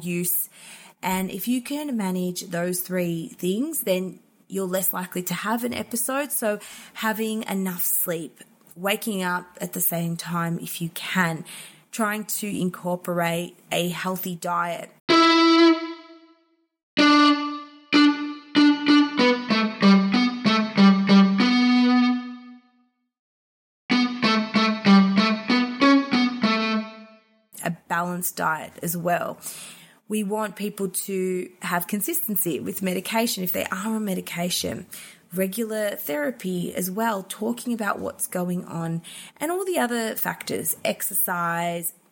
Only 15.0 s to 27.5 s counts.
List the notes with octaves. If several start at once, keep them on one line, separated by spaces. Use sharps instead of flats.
E4
D4
D4
D4
D4
B3
A3
G3
B3
A3
G3
G3
B3
B3
A3
A3
G3
A3
B3
C#4
B3
A3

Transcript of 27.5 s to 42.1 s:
a balanced diet as well. We want people to have consistency with medication if they are on medication, regular therapy as well, talking about what's going on, and all the other factors exercise,